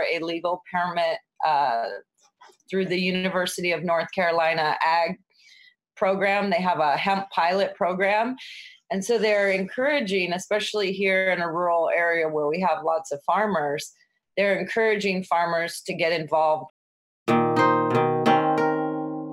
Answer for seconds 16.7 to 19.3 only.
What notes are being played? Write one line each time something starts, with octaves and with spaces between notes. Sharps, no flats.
A#2 D#3
D#4 C5
B2 D#3
D#3 C4 C#4
A#4